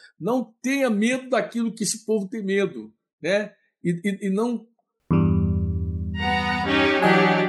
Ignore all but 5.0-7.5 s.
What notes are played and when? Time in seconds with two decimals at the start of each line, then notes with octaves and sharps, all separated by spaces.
5.11 E2 G2 G3
6.18 B3 F#5 A#5
6.65 C#4 D#4 G4
7.02 E3 F#3 D4 G4 D#5 G#5